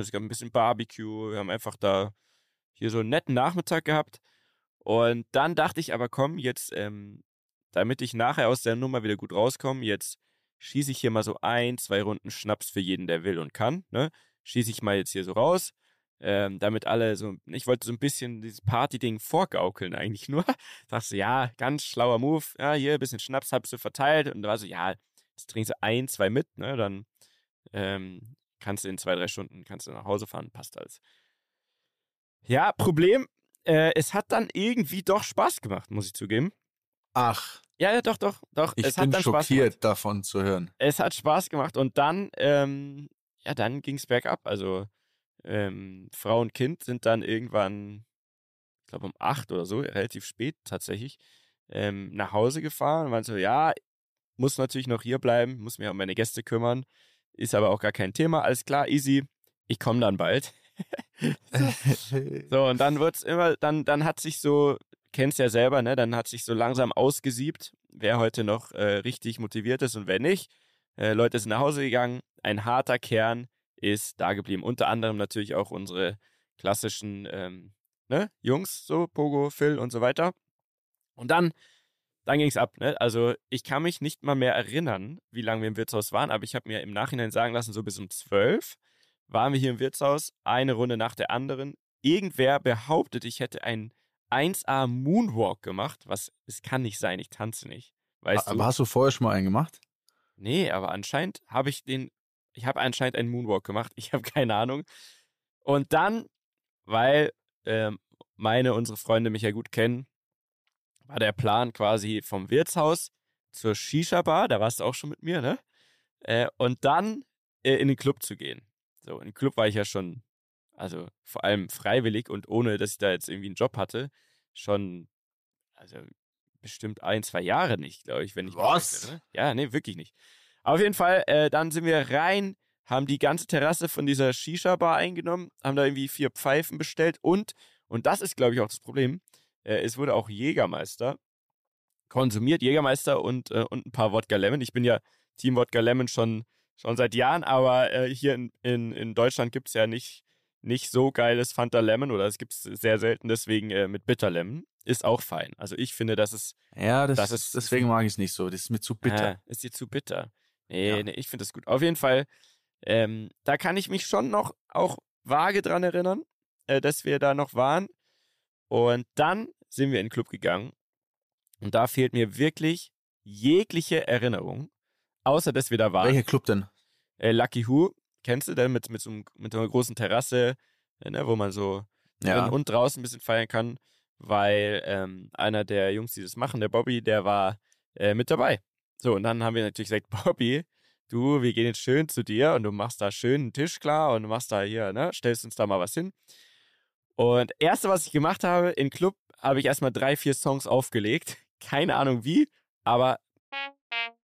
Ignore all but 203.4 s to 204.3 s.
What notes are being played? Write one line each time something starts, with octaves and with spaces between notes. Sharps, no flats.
C#4
A#3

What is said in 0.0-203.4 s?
Es gab ein bisschen Barbecue. Wir haben einfach da hier so einen netten Nachmittag gehabt. Und dann dachte ich aber, komm, jetzt, ähm, damit ich nachher aus der Nummer wieder gut rauskomme, jetzt schieße ich hier mal so ein, zwei Runden Schnaps für jeden, der will und kann. Ne? Schieße ich mal jetzt hier so raus, ähm, damit alle so, ich wollte so ein bisschen dieses Party-Ding vorgaukeln eigentlich nur. Sagst du, ja, ganz schlauer Move, ja, hier ein bisschen Schnaps hab du verteilt und da war so, ja, jetzt trinkst du ein, zwei mit, ne, dann ähm, kannst du in zwei, drei Stunden kannst du nach Hause fahren, passt alles. Ja, Problem, äh, es hat dann irgendwie doch Spaß gemacht, muss ich zugeben. Ach, Ja, ja, doch, doch, doch. ich es bin hat dann Spaß gemacht. schockiert davon zu hören. Es hat Spaß gemacht und dann, ähm, ja, dann ging's bergab. Also ähm, Frau und Kind sind dann irgendwann, ich glaube um acht oder so, relativ spät tatsächlich, ähm, nach Hause gefahren und waren so, ja, muss natürlich noch hier bleiben, muss mich um meine Gäste kümmern, ist aber auch gar kein Thema, alles klar, easy, ich komme dann bald. So, und dann wird's immer, dann, dann hat sich so, kennst ja selber, ne, dann hat sich so langsam ausgesiebt, wer heute noch äh, richtig motiviert ist und wer nicht. Äh, Leute sind nach Hause gegangen, ein harter Kern ist da geblieben. Unter anderem natürlich auch unsere klassischen ähm, ne, Jungs, so Pogo, Phil und so weiter. Und dann, dann ging's ab. Ne? Also ich kann mich nicht mal mehr erinnern, wie lange wir im Wirtshaus waren, aber ich habe mir im Nachhinein sagen lassen, so bis um zwölf. waren wir hier im Wirtshaus, eine Runde nach der anderen. Irgendwer behauptet, ich hätte einen 1A Moonwalk gemacht, was es kann nicht sein, ich tanze nicht. Weißt aber du? hast du vorher schon mal einen gemacht? Nee, aber anscheinend habe ich den, ich habe anscheinend einen Moonwalk gemacht, ich habe keine Ahnung. Und dann, weil ähm, meine, unsere Freunde mich ja gut kennen, war der Plan quasi vom Wirtshaus zur Shisha-Bar, da warst du auch schon mit mir, ne? Äh, und dann äh, in den Club zu gehen. So, in den Club war ich ja schon, also vor allem freiwillig und ohne, dass ich da jetzt irgendwie einen Job hatte, schon, also bestimmt ein, zwei Jahre nicht, glaube ich, wenn ich Was? Mich ja, nee, wirklich nicht. Auf jeden Fall, äh, dann sind wir rein, haben die ganze Terrasse von dieser Shisha-Bar eingenommen, haben da irgendwie vier Pfeifen bestellt und, und das ist, glaube ich, auch das Problem, äh, es wurde auch Jägermeister konsumiert, Jägermeister und, äh, und ein paar Wodka Lemon. Ich bin ja Team Wodka Lemon schon, schon seit Jahren, aber äh, hier in, in, in Deutschland gibt es ja nicht, nicht so geiles Fanta Lemon oder es gibt es sehr selten, deswegen äh, mit Bitter Lemon. Ist auch fein. Also ich finde, das ist. Ja, das, Das ist- deswegen mag ich es nicht so. Das ist mir zu bitter. Ah, ist dir zu bitter. Nee, Ja. nee ich finde das gut. Auf jeden Fall, ähm, da kann ich mich schon noch auch vage dran erinnern, äh, dass wir da noch waren. Und dann sind wir in den Club gegangen. Und da fehlt mir wirklich jegliche Erinnerung, außer dass wir da waren. Welcher Club denn? Äh, Lucky Who, kennst du denn mit, mit, so, einem, mit so einer großen Terrasse, äh, ne, wo man so Ja. drin und draußen ein bisschen feiern kann, weil ähm, einer der Jungs, die das machen, der Bobby, der war äh, mit dabei. So, und dann haben wir natürlich gesagt, Bobby, du, wir gehen jetzt schön zu dir und du machst da schön einen Tisch klar und du machst da hier, ne, stellst uns da mal was hin. Und erste, was ich gemacht habe, im Club habe ich erstmal drei, vier Songs aufgelegt. Keine Ahnung wie, aber